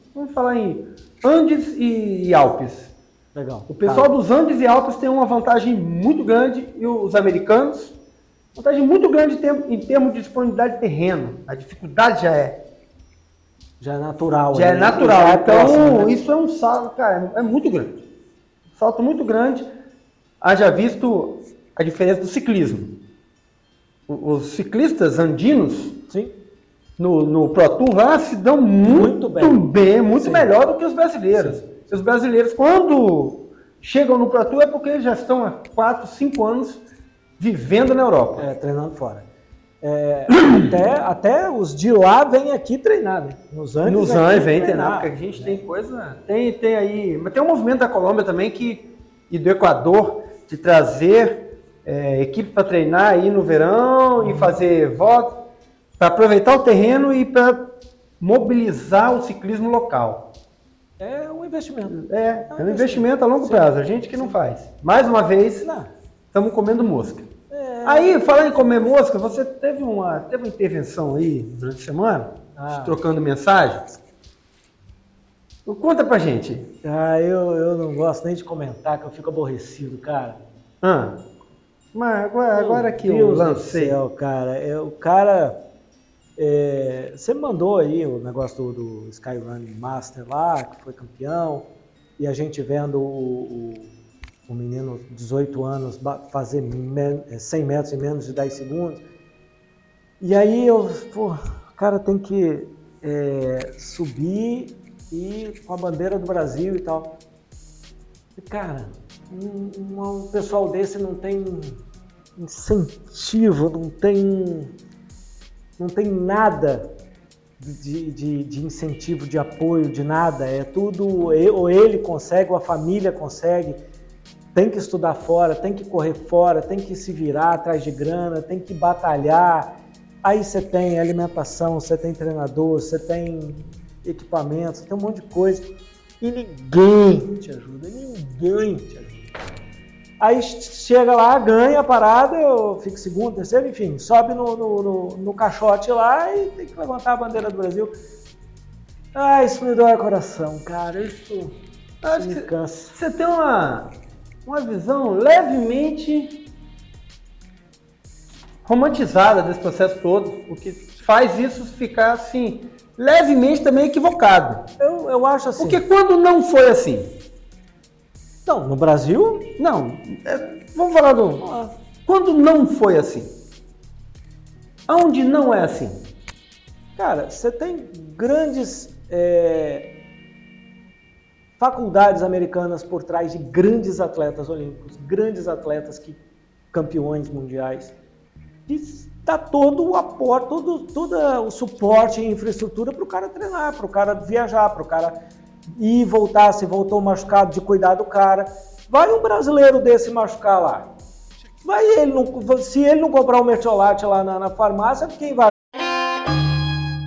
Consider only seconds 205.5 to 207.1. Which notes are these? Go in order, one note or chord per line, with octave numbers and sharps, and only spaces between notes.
C4 F4
D#2 D3 D#4 G#5